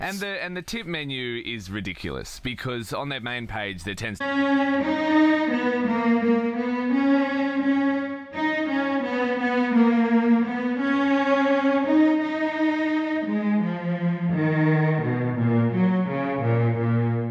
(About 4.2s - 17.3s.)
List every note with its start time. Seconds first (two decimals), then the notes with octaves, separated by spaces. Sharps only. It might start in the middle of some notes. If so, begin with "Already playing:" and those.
Already playing: C#4
4.81 D#4
5.51 B3
5.87 A#3
6.22 A#3
6.57 B3
6.93 C#4
7.63 C#4
8.33 D#4
8.69 C#4
9.03 B3
9.39 B3
9.74 A#3
10.45 B3
10.80 C#4
11.85 D#4
12.21 D#4
13.26 G#3
13.61 F3
14.31 D#3
15.01 B2
15.37 A#2
15.72 F#3
16.08 C#3
16.42 A#2
16.78 A#2